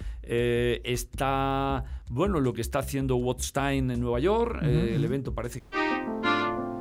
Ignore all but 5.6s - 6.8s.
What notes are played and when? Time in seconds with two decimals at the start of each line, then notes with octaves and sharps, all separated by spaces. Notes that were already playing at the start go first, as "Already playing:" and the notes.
5.73 D#4 F4 G4
5.91 C4
6.07 A3
6.23 A2 D4 F4
6.40 F4
6.57 C4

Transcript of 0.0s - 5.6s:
eh, está, bueno, lo que está haciendo Watchstein en Nueva York, eh, el evento parece